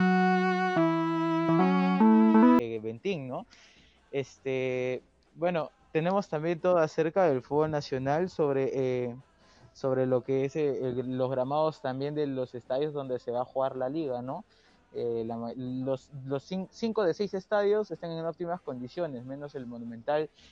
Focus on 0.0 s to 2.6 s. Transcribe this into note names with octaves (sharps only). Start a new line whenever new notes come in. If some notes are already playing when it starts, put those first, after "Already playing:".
Already playing: F#3 F#4
E3 E4
E3
F#3 C#4
A3 E4
A3
B3